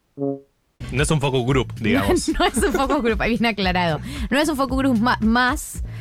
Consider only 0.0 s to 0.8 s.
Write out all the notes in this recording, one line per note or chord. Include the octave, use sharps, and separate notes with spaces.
C#3